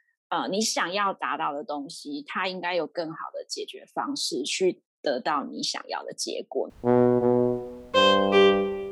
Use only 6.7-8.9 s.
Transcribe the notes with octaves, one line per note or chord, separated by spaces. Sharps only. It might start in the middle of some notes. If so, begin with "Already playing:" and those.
B2
B2
G2 C5
G4